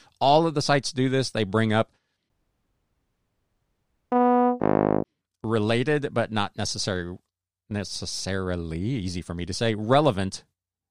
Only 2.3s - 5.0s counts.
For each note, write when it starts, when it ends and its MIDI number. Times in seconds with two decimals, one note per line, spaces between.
4.12 4.51 59
4.61 5.01 32